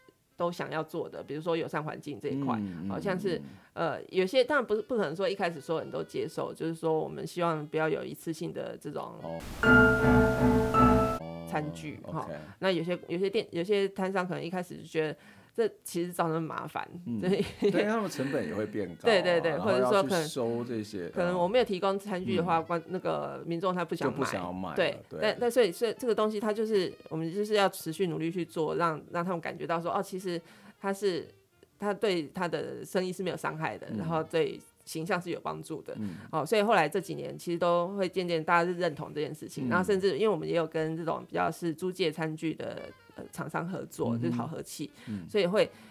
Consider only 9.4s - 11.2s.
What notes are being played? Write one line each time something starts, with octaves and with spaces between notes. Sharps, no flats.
C2 B2 A3 F6
C2 B2 A3
C2 B2 A3
C2 B2 A3 E6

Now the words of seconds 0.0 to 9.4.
都想要做的，比如说友善环境这一块，好、嗯哦、像是呃，有些当然不是不可能说一开始所有人都接受，就是说我们希望不要有一次性的这种